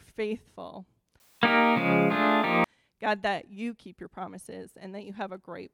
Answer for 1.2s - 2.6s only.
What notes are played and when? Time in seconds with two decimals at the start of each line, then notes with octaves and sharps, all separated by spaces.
1.43 A#3 D#4 G4 A#4
1.76 C#3 F3 G#3
2.10 A3 D4 F4 G#4
2.44 F3 A#3 D#4 G4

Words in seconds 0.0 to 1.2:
faithful.